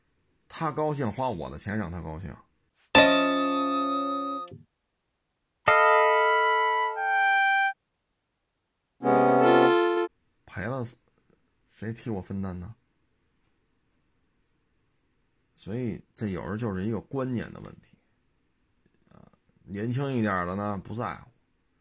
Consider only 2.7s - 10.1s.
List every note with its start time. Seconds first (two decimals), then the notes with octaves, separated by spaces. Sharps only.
2.95 F3 C#4 C#5 D#5 E5 A5 D#6
5.68 A4 D#5 F5 B5
6.99 G5
9.03 C3 G#3 B3 C#4
9.40 F4 A4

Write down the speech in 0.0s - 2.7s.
他高兴花我的钱让他高兴。